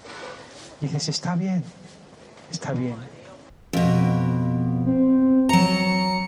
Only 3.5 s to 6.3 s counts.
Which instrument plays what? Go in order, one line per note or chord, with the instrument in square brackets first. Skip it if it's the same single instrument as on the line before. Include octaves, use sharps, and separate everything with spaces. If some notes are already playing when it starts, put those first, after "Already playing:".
[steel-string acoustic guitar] F2 B2
[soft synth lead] C4
[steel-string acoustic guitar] F#3 A#5 [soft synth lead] C#7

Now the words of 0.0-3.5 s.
dices, está bien, está bien.